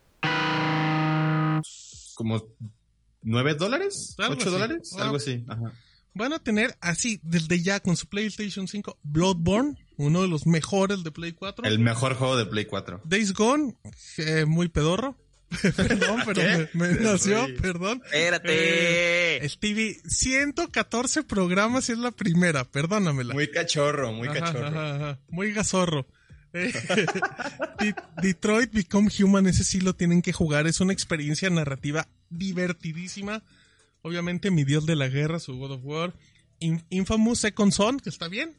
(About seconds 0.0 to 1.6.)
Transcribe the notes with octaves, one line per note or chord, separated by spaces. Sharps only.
D#3 B4